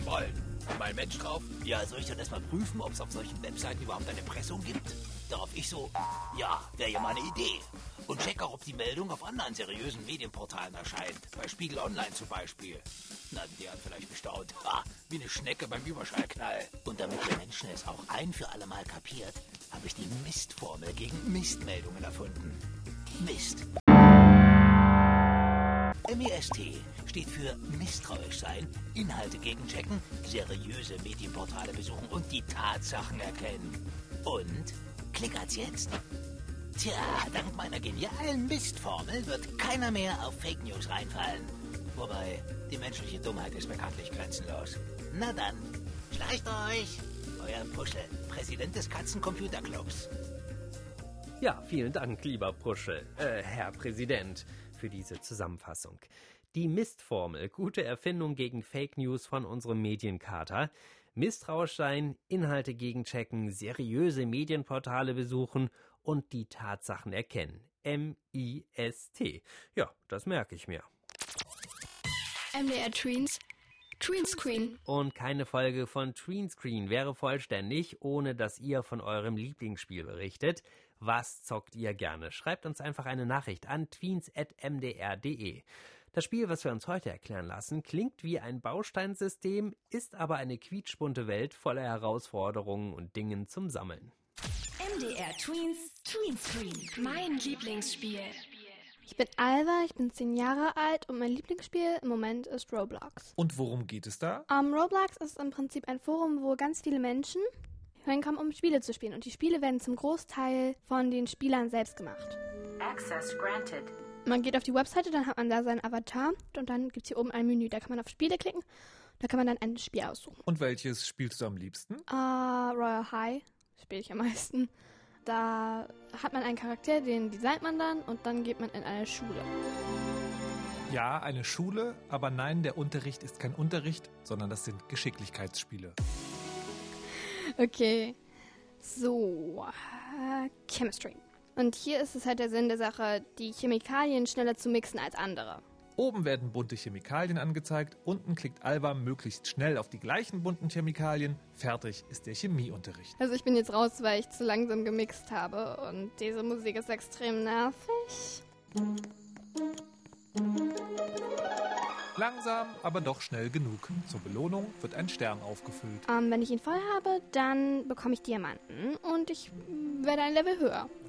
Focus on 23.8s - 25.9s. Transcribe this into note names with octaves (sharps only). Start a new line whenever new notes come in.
D2 G2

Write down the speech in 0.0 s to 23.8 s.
wollen. Mein Mensch drauf, ja, soll ich dann erstmal prüfen, ob es auf solchen Webseiten überhaupt eine Pressung gibt? Darauf ich so, ja, wäre ja mal eine Idee. Und check auch, ob die Meldung auf anderen seriösen Medienportalen erscheint. Bei Spiegel Online zum Beispiel. Na, der hat vielleicht bestaunt. Ha, wie eine Schnecke beim Überschallknall. Und damit der Menschen es auch ein für alle Mal kapiert, habe ich die Mistformel gegen Mistmeldungen erfunden. Mist.